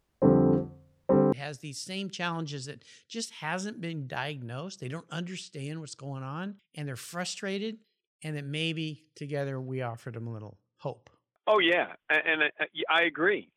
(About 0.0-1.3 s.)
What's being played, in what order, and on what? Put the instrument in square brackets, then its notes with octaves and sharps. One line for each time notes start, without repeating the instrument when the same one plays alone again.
[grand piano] F2 D3 G3 C4
D3 G3 C4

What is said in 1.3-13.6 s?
has these same challenges that just hasn't been diagnosed. They don't understand what's going on and they're frustrated. And that maybe together we offered them a little hope. Oh yeah, and, and I, I agree.